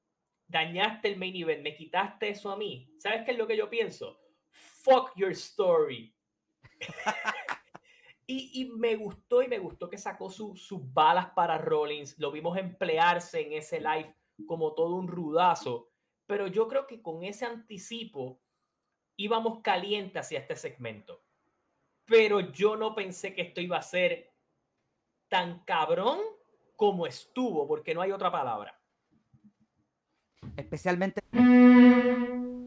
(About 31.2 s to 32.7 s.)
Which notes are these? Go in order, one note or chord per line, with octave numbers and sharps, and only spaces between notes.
B3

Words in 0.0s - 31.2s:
dañaste el main event, me quitaste eso a mí. ¿Sabes qué es lo que yo pienso? Fuck your story. y, me gustó y me gustó que sacó sus balas para Rollins. Lo vimos emplearse en ese live como todo un rudazo. Pero yo creo que con ese anticipo íbamos calientes hacia este segmento. Pero yo no pensé que esto iba a ser tan cabrón como estuvo, porque no hay otra palabra. Especialmente